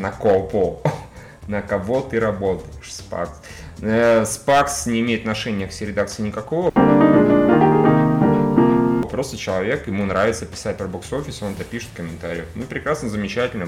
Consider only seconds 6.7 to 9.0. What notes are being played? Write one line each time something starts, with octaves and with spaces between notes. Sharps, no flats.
D3 G3 A#3 C4
D4
D#4
A#2 F3 G#3 D4
D4
D#3 A#3 F4
G4
G#4
C3 D#3 A#3 D#4
D3 G3 A#3
C3 F3 A#3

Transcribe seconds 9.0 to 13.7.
просто человек, ему нравится писать про бокс-офис, он это пишет в комментариях. Ну, прекрасно, замечательно,